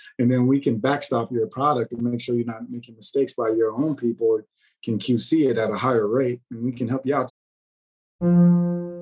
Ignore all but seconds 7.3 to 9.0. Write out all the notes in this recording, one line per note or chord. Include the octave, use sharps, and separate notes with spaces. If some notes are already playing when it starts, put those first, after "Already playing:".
F3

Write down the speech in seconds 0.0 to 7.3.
and then we can backstop your product and make sure you're not making mistakes by your own people can QC it at a higher rate and we can help you out.